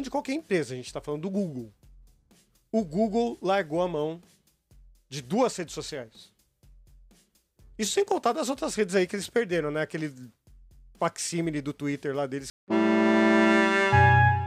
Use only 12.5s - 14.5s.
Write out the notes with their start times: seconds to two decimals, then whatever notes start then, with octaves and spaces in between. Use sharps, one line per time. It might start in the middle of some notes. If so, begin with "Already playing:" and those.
12.70 A2 G3
13.92 F#2 B2 G#5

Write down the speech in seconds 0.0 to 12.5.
de qualquer empresa, a gente está falando do Google. O Google largou a mão de duas redes sociais. Isso sem contar das outras redes aí que eles perderam, né? Aquele facsímile do Twitter lá deles